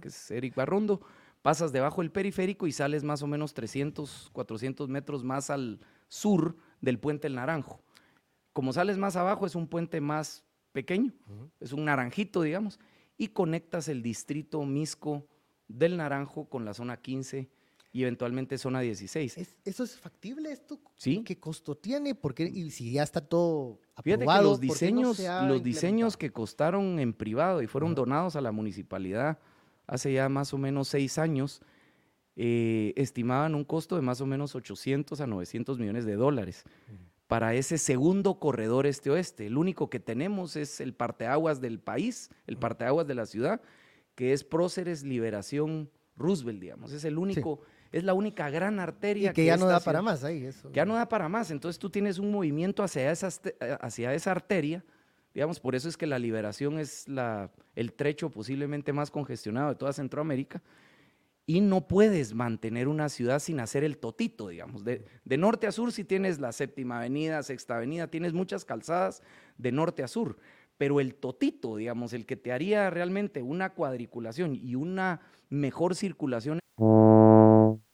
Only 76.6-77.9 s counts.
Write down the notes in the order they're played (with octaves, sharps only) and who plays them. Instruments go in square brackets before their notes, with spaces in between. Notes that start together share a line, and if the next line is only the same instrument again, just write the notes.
[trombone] A2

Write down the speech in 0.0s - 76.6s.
que es Eric Barrondo, pasas debajo del periférico y sales más o menos 300, 400 metros más al sur del puente El Naranjo. Como sales más abajo es un puente más pequeño, es un naranjito, digamos, y conectas el distrito Misco del Naranjo con la zona 15 y eventualmente zona 16. ¿Es- ¿Eso es factible esto? Sí. ¿Qué costo tiene? Porque y si ya está todo Fíjate aprobado, que los ¿por qué no diseños, se ha los diseños que costaron en privado y fueron donados a la municipalidad hace ya más o menos seis años, eh, estimaban un costo de más o menos 800 a 900 millones de dólares para ese segundo corredor este-oeste. El único que tenemos es el parteaguas del país, el parteaguas de la ciudad, que es Próceres Liberación Roosevelt, digamos. Es el único, es la única gran arteria Y que ya no da para más ahí. Eso. que ya no da para más. Entonces tú tienes un movimiento hacia esa, aste- eh, hacia esa arteria, digamos, por eso es que la liberación es la, el trecho posiblemente más congestionado de toda Centroamérica. Y no puedes mantener una ciudad sin hacer el totito, digamos. De, de norte a sur si tienes la séptima avenida, sexta avenida, tienes muchas calzadas de norte a sur. Pero el totito, digamos, el que te haría realmente una cuadriculación y una mejor circulación